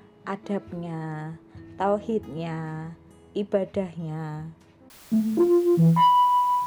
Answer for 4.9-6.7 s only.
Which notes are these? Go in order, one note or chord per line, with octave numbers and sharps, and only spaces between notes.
A3
F4
E3
B5